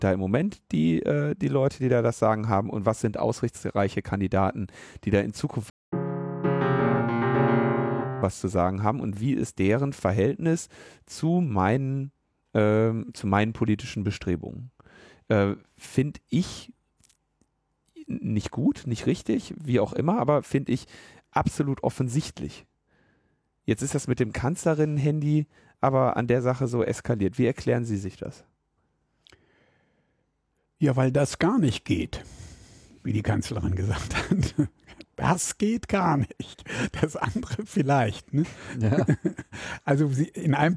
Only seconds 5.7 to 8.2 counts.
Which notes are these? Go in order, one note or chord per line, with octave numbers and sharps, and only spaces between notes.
C#3 F3
C#3 F3
C3
A#2 C#3
A#2
A#2
C3
A#2 C#3
A#2
C3